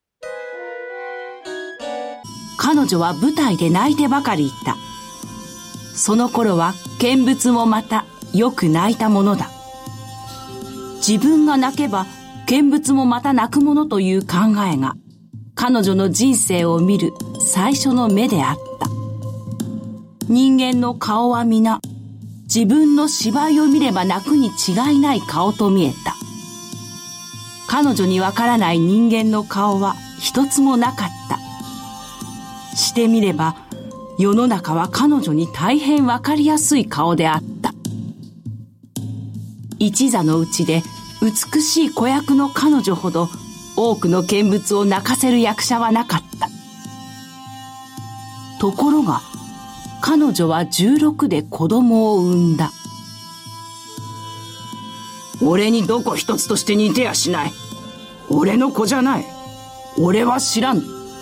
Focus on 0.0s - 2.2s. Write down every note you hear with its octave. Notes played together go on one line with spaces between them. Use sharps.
B4 C5 D#5 G#5
F4 A#4
F#4 G5 C6
D#4 E4 F#4 G#6
A#3 C#4 D4 B4 D5 F#5 G#5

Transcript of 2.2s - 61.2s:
彼女は舞台で泣いてばかりいた。その頃は見物もまたよく泣いたものだ。自分が泣けば見物もまた泣くものという考えが、彼女の人生を見る最初の目であった。人間の顔は皆、自分の芝居を見れば泣くに違いない顔と見えた。彼女にわからない人間の顔は一つもなかった。してみれば、世の中は彼女に大変わかりやすい顔であった。一座のうちで美しい子役の彼女ほど多くの見物を泣かせる役者はなかった。ところが、彼女は16で子供を産んだ。俺にどこ一つとして似てやしない。俺の子じゃない。俺は知らん。